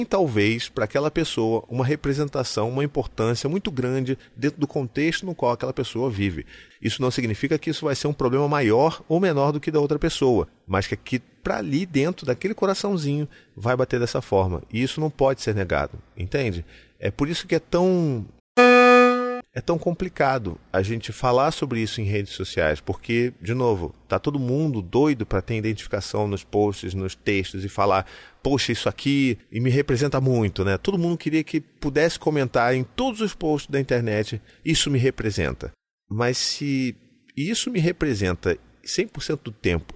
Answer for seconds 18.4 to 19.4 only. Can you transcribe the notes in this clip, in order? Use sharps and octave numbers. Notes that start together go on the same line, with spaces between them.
B3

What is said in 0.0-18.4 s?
talvez para aquela pessoa uma representação, uma importância muito grande dentro do contexto no qual aquela pessoa vive. Isso não significa que isso vai ser um problema maior ou menor do que da outra pessoa, mas que aqui para ali dentro daquele coraçãozinho vai bater dessa forma. E isso não pode ser negado, entende? É por isso que é tão